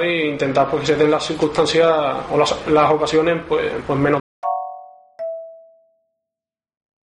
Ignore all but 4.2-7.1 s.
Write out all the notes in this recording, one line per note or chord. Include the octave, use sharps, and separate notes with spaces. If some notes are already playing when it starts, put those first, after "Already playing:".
D5 F5 F#5 A#5 C#6
E5